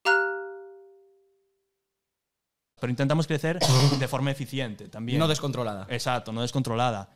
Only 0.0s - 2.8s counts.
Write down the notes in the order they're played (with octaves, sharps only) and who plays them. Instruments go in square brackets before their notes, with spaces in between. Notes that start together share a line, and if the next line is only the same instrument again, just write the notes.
[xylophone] G4 F5 A#5 F6 F#6